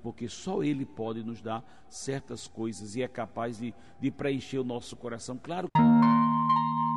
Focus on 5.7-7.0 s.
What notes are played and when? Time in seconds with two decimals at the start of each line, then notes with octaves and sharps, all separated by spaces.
5.75 D#3 A#3 A#5
6.02 C6
6.49 C6
6.56 A#5